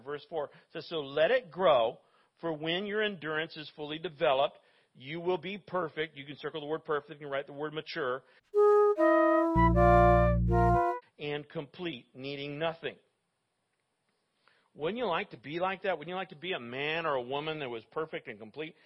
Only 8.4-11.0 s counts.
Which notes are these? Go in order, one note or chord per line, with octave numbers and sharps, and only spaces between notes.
G#4
E4 D#5
A#1 B5
F4 D5
F4 A#4
B4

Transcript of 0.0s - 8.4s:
Verse 4 says, So let it grow, for when your endurance is fully developed, you will be perfect. You can circle the word perfect, you can write the word mature,